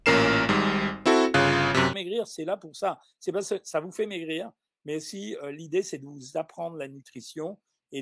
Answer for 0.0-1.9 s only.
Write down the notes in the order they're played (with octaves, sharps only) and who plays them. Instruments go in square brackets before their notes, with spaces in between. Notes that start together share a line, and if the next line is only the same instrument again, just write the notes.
[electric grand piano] A1 A#2 C#4 A#4 C7 E7
G#1 G#2 G3
C4 E4 F#4 A4
G1 C#3 F4 F#6
F#2 C3